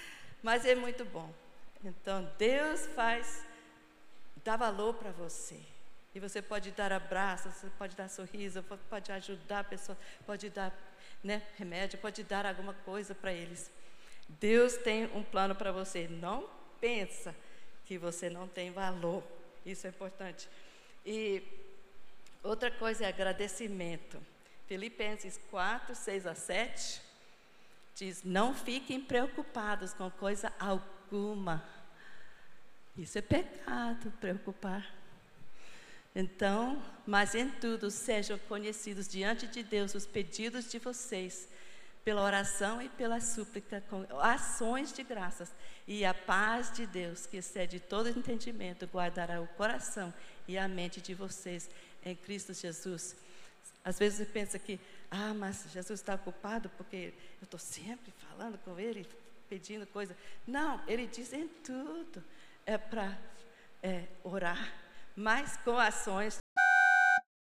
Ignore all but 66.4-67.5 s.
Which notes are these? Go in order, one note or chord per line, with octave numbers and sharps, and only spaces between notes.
F#5 G5